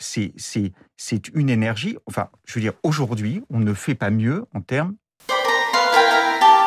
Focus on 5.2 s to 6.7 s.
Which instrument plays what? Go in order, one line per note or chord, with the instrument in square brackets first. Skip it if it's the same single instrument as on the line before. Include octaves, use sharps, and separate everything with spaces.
[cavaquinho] C5 D5 G5 B5
A#4 A#5
B4 F5 C6
E4 A#4 F5 G5
E4 A#4 E5 A#5
G4 G5 A5